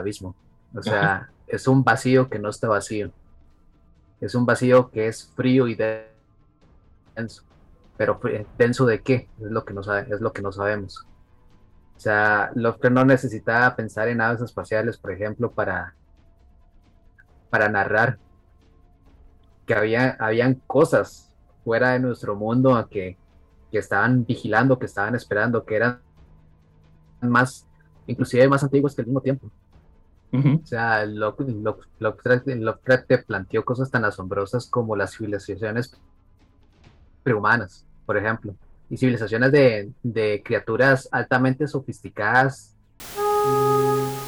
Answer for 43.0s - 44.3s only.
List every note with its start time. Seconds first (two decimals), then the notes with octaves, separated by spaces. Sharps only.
43.16 G#4
43.45 C3